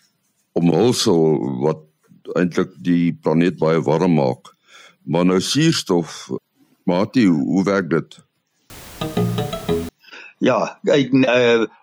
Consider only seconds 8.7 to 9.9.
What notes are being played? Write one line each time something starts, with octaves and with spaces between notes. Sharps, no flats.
D#3
A#1
D3
E5
E2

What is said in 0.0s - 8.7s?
omhulsel wat eintlik die planeet baie warm maak. Maar nou suurstof, maatie, hoe werk dit?